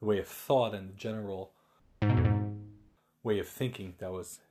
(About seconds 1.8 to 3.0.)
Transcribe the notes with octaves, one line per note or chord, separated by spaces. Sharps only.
G#2
B2
F2
G#2